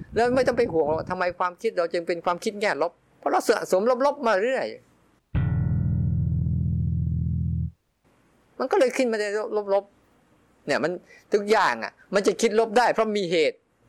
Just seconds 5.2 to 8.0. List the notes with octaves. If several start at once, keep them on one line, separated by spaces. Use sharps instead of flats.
E1 G#2 C#3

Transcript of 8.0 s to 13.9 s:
มันก็เลยขึ้นมาในลบๆเนี่ยมันทุกอย่างอะ มันจะคิดลบได้ เพราะมีเหตุ